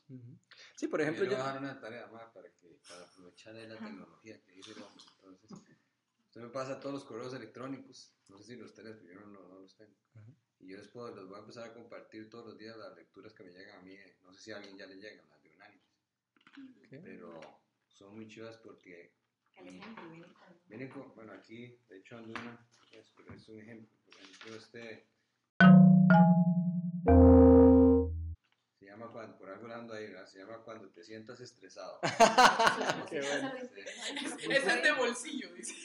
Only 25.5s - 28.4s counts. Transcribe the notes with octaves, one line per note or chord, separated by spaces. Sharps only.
D#3 F#3
F3 G#5
E2 C4 A#4